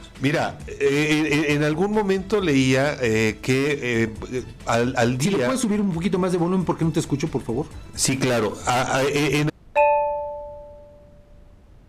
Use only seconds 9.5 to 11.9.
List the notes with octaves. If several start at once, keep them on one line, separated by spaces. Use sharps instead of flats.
D5 A5 D#7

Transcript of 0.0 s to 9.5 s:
Mira, eh, en, algún momento leía eh, que eh, al, día. Si le puedes subir un poquito más de volumen porque no te escucho, por favor. Sí, claro. en